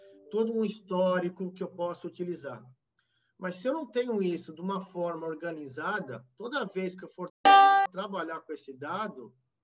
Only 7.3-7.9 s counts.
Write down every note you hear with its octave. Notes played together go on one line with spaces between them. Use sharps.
G4